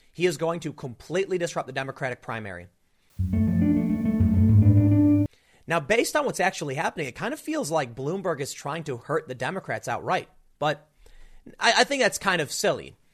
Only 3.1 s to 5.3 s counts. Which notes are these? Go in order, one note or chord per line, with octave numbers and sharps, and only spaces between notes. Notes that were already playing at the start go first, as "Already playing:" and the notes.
F#2
A3
F3
D4
A3
A3
A3
F#2
A3
G#2
D4
D4
D4